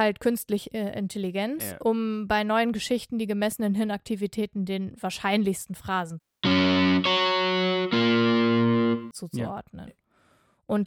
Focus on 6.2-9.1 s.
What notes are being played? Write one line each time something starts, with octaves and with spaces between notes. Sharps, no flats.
F#3 C#4
F#4 C#5
A#3 F4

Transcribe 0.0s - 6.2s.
halt künstliche äh, Intelligenz, Ja. um bei neuen Geschichten die gemessenen Hirnaktivitäten den wahrscheinlichsten Phrasen